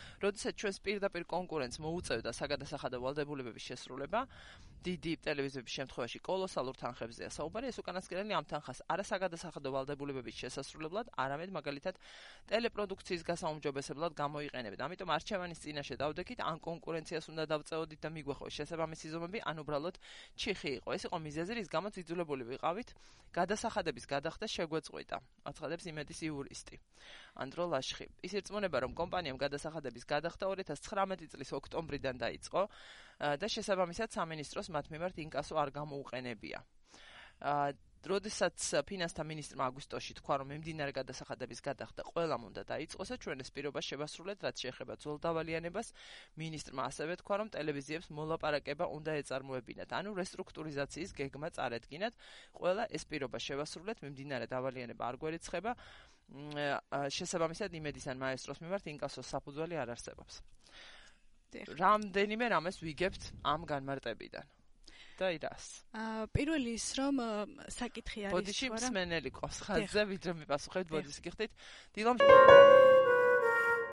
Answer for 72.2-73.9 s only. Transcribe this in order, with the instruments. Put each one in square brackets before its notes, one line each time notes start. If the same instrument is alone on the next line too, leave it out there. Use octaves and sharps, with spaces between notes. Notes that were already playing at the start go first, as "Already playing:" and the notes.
Already playing: [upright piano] C#5
[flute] A#4 [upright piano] C5
[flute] B4 [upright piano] C#5
[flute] C5
B4
A#4